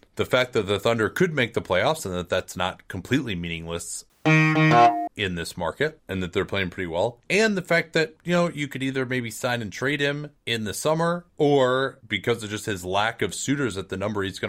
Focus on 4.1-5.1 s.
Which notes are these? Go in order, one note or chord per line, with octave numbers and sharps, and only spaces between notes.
D#3
D#3
A#2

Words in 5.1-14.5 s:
in this market and that they're playing pretty well. And the fact that, you know, you could either maybe sign and trade him in the summer or because of just his lack of suitors at the number he's going